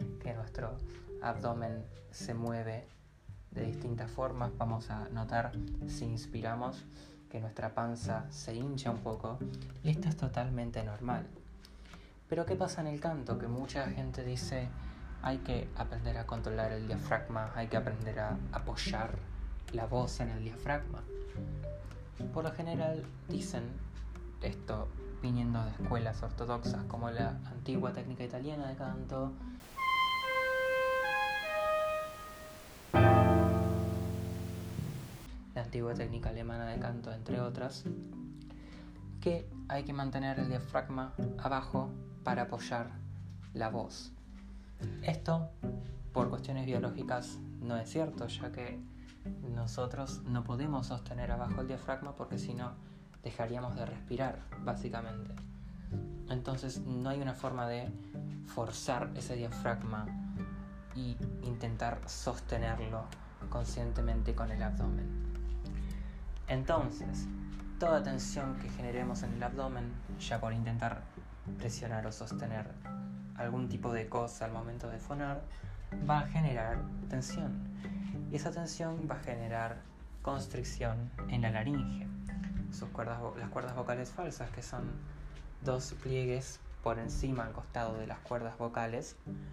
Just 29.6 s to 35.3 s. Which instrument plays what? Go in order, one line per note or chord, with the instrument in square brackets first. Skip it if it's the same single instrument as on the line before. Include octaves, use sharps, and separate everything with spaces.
[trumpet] C6
C5
G#5
D#5
[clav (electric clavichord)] F2 A2 E4 D#5 G5 A5